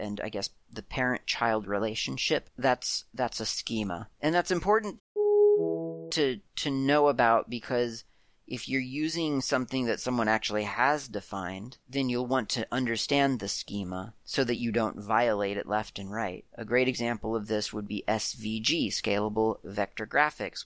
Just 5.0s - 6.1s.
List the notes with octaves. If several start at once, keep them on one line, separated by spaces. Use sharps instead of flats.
G#4
E3